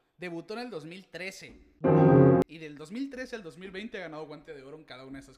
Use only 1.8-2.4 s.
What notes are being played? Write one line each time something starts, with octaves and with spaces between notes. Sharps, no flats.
F#2 D#3 F3 C4
C#3